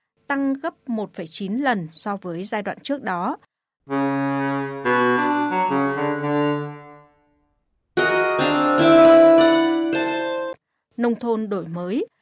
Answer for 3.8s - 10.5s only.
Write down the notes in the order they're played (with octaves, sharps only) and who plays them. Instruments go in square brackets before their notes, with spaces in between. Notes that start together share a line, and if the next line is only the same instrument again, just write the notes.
[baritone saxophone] C#3
B2
D4
F#3
C#3
D3
D3
[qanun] F#4 G#4 A#4 D#5
C4 D4 F5
C4 E4 E5 D6
B4 B5
D5 F#5
C5 A5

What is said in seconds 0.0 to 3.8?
tăng gấp 1,9 lần so với giai đoạn trước đó.